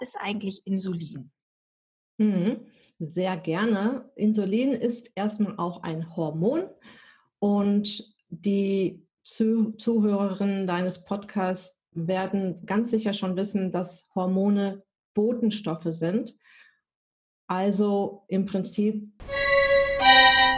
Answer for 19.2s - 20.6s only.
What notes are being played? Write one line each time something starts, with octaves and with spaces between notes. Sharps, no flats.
C#5 B6
C4 G5 B5 A#6